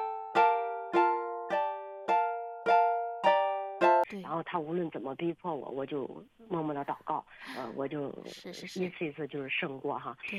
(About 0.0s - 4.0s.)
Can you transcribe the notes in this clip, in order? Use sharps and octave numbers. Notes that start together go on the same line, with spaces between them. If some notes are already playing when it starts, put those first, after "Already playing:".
Already playing: A4 G5
G4 A#4 F5 A5
F4 A#4 F5 A5
G4 D5 A5
A#4 F5 A5
A#4 F5 A5
G4 D5 G5 A#5
F4 C5 E5 A5